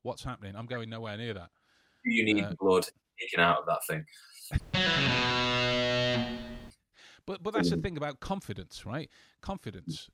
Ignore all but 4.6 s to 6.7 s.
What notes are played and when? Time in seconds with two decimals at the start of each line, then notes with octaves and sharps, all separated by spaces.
4.74 F#3
4.86 E3
4.96 C#3
5.08 B2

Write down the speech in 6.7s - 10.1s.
But but that's the thing about confidence, right? Confidence.